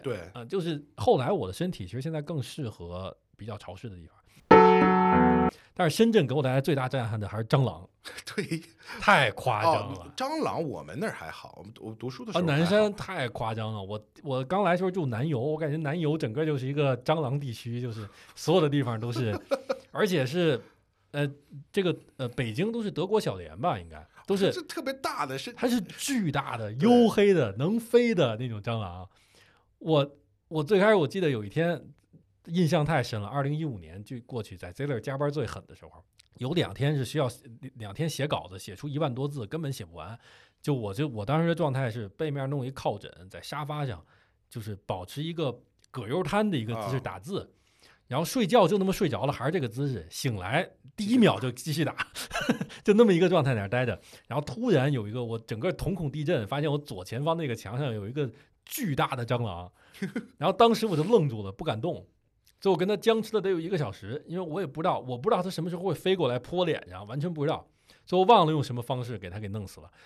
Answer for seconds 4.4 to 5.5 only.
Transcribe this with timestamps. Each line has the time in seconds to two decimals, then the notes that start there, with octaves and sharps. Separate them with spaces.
4.51 F#3 A4
4.82 F#3
5.12 E2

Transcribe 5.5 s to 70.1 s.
但是深圳给我带来最大震撼的还是蟑螂，对，太夸张了。哦，蟑螂我们那儿还好，我们我读书的时啊，候啊南山太夸张了！我我刚来的时候住南邮，我感觉南邮整个就是一个蟑螂地区，就是所有的地方都是，而且是呃这个呃北京都是德国小蠊吧，应该都是 这特别大的是它是巨大的、黝黑的、能飞的那种蟑螂。我我最开始我记得有一天 印象太深了，二零一五年就过去，在 Ziller 加班最狠的时候，有两天是需要两天写稿子，写出一万多字，根本写不完。就我就我当时的状态是背面弄一靠枕，在沙发上，就是保持一个葛优瘫的一个姿势啊打字。然后睡觉就那么睡着了，还是这个姿势，醒来第一秒就继续打，就那么一个状态在那儿待着。然后突然有一个我整个瞳孔地震，发现我左前方那个墙上有一个巨大的蟑螂，然后当时我就愣住了，不敢动。最后跟他僵持了得有一个小时，因为我也不知道，我不知道他什么时候会飞过来扑我脸上，完全不知道。最后忘了用什么方式给他给弄死了。